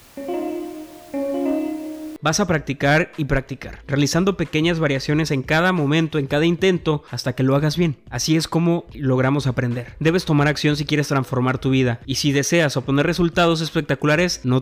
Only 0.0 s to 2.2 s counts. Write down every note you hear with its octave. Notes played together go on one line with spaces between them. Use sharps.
C#4
F4
D#4
C#4
F4
D#4